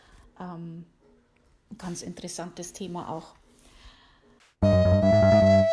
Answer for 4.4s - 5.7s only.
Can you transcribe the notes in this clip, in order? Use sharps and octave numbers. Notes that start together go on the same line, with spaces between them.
G2 D#5
F#2
F#2
G2
G2 E5
G#2
G2
G#2
G2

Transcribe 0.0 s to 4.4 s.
Ähm, ganz interessantes Thema auch.